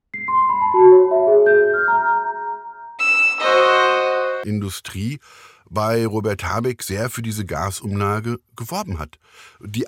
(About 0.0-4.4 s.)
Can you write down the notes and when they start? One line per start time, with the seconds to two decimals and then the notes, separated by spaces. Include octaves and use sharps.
0.14 C7
0.28 C6
0.49 B5
0.61 A5
0.74 F#4
0.92 C#5
1.11 E5
1.27 G#4
1.46 G6
1.74 F6
1.88 A#5
2.97 E6
3.39 F#4 C5 D#5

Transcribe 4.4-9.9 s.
Industrie bei Robert Habeck sehr für diese Gasumlage geworben hat. Die